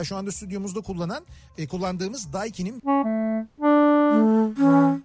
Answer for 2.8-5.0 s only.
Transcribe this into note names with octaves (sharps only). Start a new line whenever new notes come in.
C#4
A3
D4
A3
E3 C#4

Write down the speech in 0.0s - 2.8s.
şu anda stüdyomuzda kullanan e, kullandığımız Daikin'in